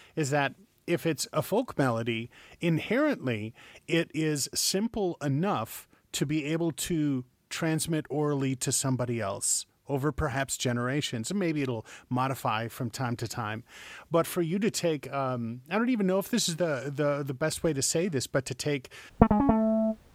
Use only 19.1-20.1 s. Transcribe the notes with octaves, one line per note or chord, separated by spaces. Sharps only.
A3
G#3
C#4
A3